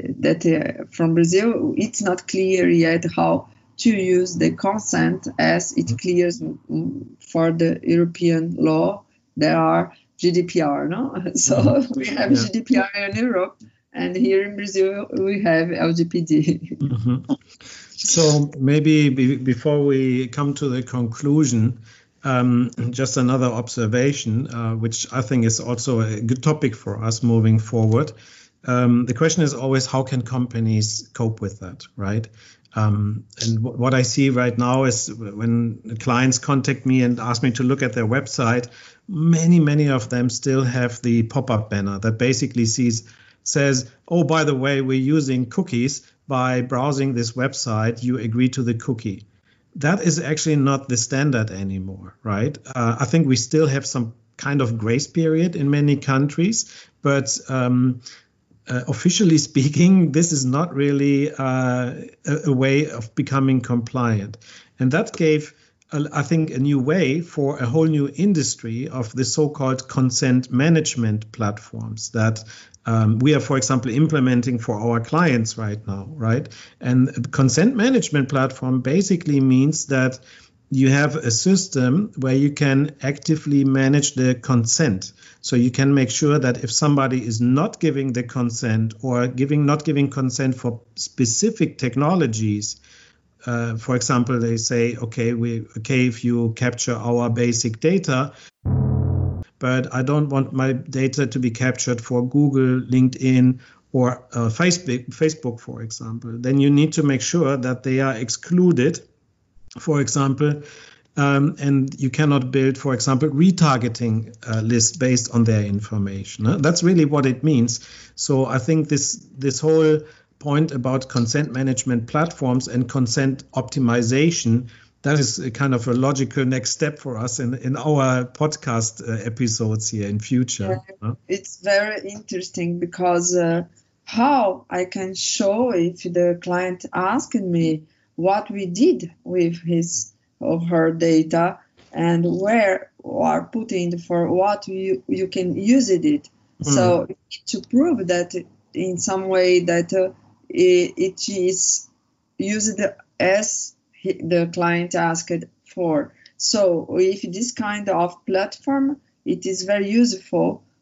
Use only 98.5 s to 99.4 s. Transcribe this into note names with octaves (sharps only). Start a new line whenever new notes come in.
F#2 C3 G#3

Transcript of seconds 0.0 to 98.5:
that uh, from Brazil, it's not clear yet how to use the consent as it clears for the European law. There are GDPR, no? So mm-hmm. we have yeah. GDPR in Europe, and here in Brazil we have LGPD. Mm-hmm. So maybe be, before we come to the conclusion, um, just another observation, uh, which I think is also a good topic for us moving forward. Um, the question is always how can companies cope with that, right? Um, and w- what I see right now is when clients contact me and ask me to look at their website, many, many of them still have the pop up banner that basically sees says, oh, by the way, we're using cookies. By browsing this website, you agree to the cookie. That is actually not the standard anymore, right? Uh, I think we still have some kind of grace period in many countries, but um, uh, officially speaking, this is not really uh, a, a, way of becoming compliant. And that gave I think, a new way for a whole new industry of the so called consent management platforms that um, we are, for example, implementing for our clients right now, right? And consent management platform basically means that you have a system where you can actively manage the consent. So you can make sure that if somebody is not giving the consent or giving not giving consent for specific technologies, uh, for example, they say, okay, we okay if you capture our basic data,